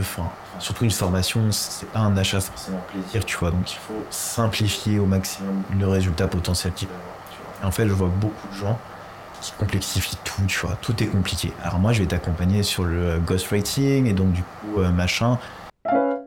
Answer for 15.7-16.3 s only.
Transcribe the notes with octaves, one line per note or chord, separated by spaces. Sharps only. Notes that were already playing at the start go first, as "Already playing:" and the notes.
C#4 B4 E5 F5